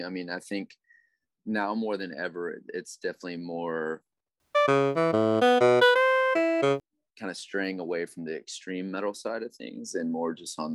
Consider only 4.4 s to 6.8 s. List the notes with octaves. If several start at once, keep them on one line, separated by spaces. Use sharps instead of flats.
D5
C#3
E3
A2
B3
B2
B4
C5
E4
C#3